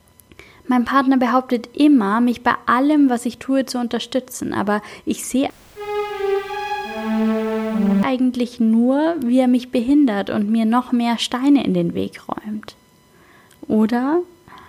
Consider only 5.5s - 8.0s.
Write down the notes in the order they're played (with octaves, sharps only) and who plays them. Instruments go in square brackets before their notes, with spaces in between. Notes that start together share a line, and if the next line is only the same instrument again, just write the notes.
[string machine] G#4
G4
G#5
A3
A3
G3